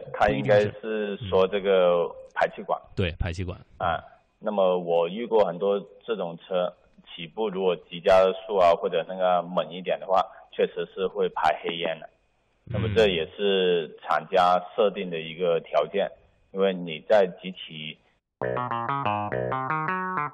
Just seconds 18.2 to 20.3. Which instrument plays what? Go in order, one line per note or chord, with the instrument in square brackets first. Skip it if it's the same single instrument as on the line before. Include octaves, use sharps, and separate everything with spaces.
[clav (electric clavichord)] B1
B2
A#2
C#3
G#2
B1
C3
D#3
F#3
D3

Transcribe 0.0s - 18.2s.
他应该是说这个排气管。对排气管。啊，那么我遇过很多这种车，起步如果急加速啊，或者那个猛一点的话，确实是会排黑烟的。那么这也是厂家设定的一个条件，因为你在急起